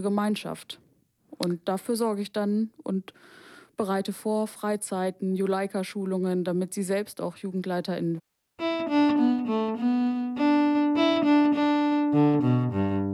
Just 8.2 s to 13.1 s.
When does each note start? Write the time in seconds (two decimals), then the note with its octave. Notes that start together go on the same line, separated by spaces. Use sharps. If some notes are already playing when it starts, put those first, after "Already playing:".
8.60 E4
8.89 D4
9.18 B3
9.48 A3
9.77 B3
10.37 D4
10.96 E4
11.25 D4
11.54 D4
12.13 D3
12.43 B2
12.72 G2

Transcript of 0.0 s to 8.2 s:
Gemeinschaft. Und dafür sorge ich dann und bereite vor Freizeiten, Juleika-Schulungen, damit sie selbst auch JugendleiterInnen